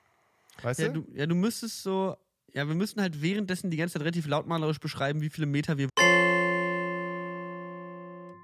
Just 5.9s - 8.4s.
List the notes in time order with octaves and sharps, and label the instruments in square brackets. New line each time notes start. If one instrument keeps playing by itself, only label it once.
[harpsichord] F3 C#4 A4 [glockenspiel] C6 A6 C7